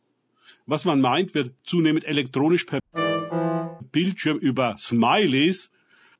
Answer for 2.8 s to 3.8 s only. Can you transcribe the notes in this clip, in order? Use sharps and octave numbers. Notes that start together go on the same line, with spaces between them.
G#2 D#3 E3 D5
E3 F3